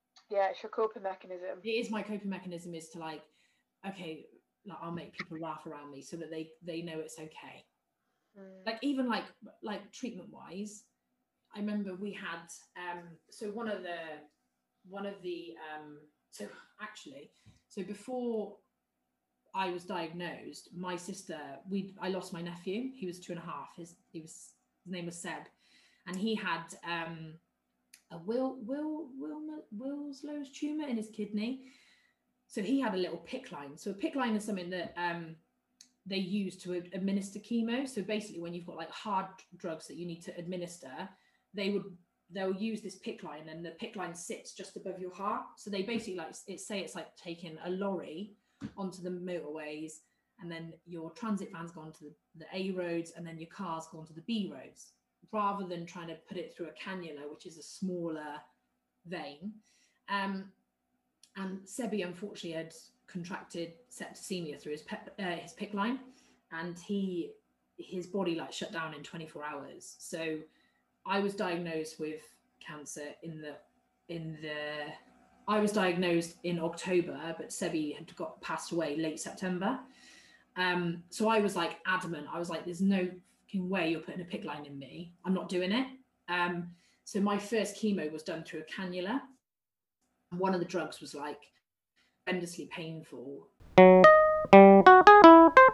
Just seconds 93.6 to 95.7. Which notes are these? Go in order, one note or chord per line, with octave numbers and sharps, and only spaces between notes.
F#3
D#5
G3
F#4
G#4
E4
C5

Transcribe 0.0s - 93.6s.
Yeah, it's your coping mechanism. It is my coping mechanism is to like, okay, like I'll make people laugh around me so that they they know it's okay. Mm. Like even like like treatment wise, I remember we had um so one of the one of the um so actually so before I was diagnosed, my sister, we I lost my nephew. He was two and a half. His he was his name was Seb, and he had um, a Will Will Will Wilslow's tumor in his kidney. So he had a little PICC line. So a PICC line is something that um, they use to administer chemo. So basically, when you've got like hard drugs that you need to administer, they would they'll use this PICC line, and the PICC line sits just above your heart. So they basically like it say it's like taking a lorry onto the motorways, and then your transit vans go onto the, the A roads, and then your car's gone to the B roads, rather than trying to put it through a cannula, which is a smaller vein. Um, and Sebi unfortunately had contracted septicemia through his uh, his PICC line, and he his body like shut down in 24 hours. So I was diagnosed with cancer in the in the I was diagnosed in October, but Sebi had got passed away late September. Um, so I was like adamant. I was like, "There's no fucking way you're putting a PICC line in me. I'm not doing it." Um, so my first chemo was done through a cannula. One of the drugs was like horrendously painful.